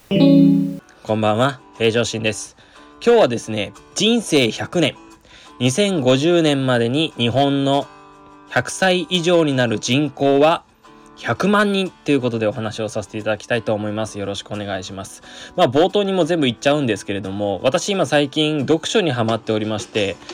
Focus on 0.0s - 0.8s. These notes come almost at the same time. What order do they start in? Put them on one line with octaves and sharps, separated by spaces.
G3 E3 C#4